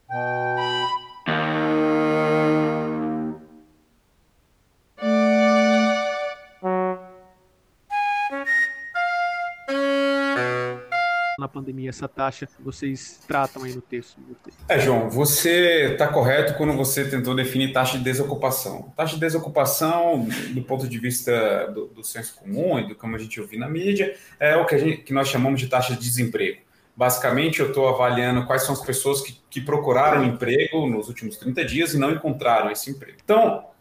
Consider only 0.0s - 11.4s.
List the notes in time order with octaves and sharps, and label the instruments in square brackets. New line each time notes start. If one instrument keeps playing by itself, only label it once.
[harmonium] B2 G5
[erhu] B5
[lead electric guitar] D#2 [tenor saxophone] D#3
[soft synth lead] A3 [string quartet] D5 F#5 D6
[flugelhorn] F#3
[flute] G#5
C#4
A#6
[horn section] F5
C#4
B2
F5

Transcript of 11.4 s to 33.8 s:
na pandemia, essa taxa que vocês tratam aí no texto? É, João, você está correto quando você tentou definir taxa de desocupação. Taxa de desocupação, do ponto de vista do, do senso comum e do como a gente ouviu na mídia, é o que, gente, que nós chamamos de taxa de desemprego. Basicamente, eu estou avaliando quais são as pessoas que, que procuraram emprego nos últimos 30 dias e não encontraram esse emprego. Então,